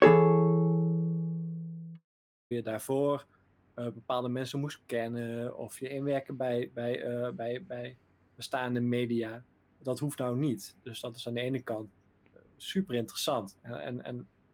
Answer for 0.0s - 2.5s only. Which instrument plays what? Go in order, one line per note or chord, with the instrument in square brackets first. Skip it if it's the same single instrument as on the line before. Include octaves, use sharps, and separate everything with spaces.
[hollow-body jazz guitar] E3 G#4 A4 C#5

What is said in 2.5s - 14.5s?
je daarvoor eh, bepaalde mensen moest kennen of je inwerken bij, bij, eh, bij, bij bestaande media. Dat hoeft nou niet. Dus dat is aan de ene kant eh, super interessant en, en, en